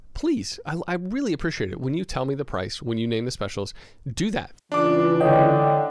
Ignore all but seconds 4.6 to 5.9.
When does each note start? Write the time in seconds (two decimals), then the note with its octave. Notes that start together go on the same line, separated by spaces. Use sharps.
4.72 C#2 E3 D4 D6
5.21 D3 C#5 D#5 G5